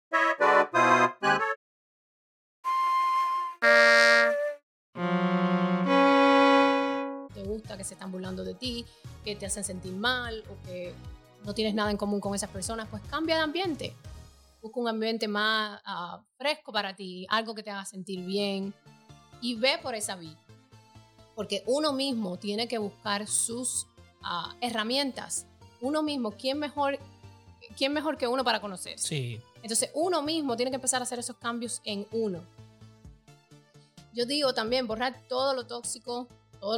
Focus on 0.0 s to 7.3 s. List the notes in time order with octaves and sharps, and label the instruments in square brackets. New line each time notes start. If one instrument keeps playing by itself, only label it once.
[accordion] E4 C#5 D#5 E5
D3 G#3 D4 F#4 B4 D5
B2 E4 F4 C5 D#6
D#2 G#3 C4 G4 G#5 F#6
A4 C#5
[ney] C6
[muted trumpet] A#3 [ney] D5
[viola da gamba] F3 F#3
C#4 B4